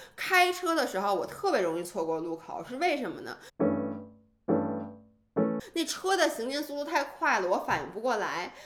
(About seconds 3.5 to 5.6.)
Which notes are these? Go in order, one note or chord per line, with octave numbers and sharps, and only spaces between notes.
G2 E3 A3 C#4
G2 E3 A3 C#4
E3 A3 C#4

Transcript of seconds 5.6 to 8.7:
那车的行进速度太快了，我反应不过来。